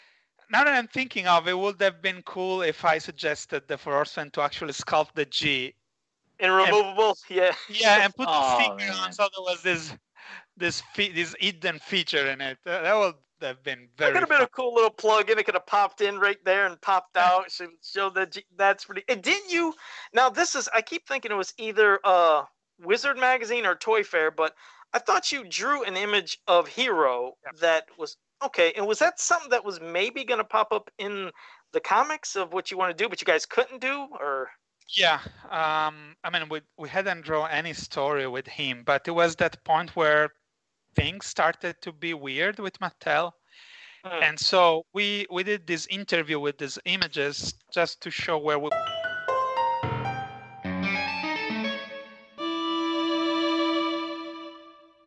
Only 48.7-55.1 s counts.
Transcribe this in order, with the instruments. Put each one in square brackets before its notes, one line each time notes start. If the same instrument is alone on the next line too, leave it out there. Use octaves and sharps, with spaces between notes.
[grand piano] E5
F#7
F#6
C5
A#5
E1
G5
[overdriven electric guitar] F#2
G3
G#5
A5
D#4
A4
A3
C#5
[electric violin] E4 D5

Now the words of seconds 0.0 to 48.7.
now that I'm thinking of it, would have been cool if I suggested the Four Horsemen to actually sculpt the G. and removable, yeah. Yeah, and put Oh, the sticker on so there was this this fe- this hidden feature in it. Uh, that would have been very. That could have been a cool little plug-in. It could have popped in right there and popped out. Should show that G- that's pretty. And didn't you? Now this is. I keep thinking it was either uh Wizard magazine or Toy Fair, but I thought you drew an image of Hero that was okay. And was that something that was maybe going to pop up in the comics of what you want to do, but you guys couldn't do, or? Yeah, um, I mean, we we hadn't drawn any story with him, but it was that point where things started to be weird with Mattel, Hmm. and so we we did this interview with these images just to show where we